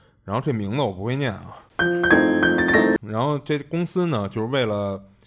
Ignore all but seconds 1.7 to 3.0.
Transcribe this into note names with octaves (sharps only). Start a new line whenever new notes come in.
F3 G6
G6
A3 C4 D#4 G#6
F3 G6
A6
A6
A3 C4 D#4 A#6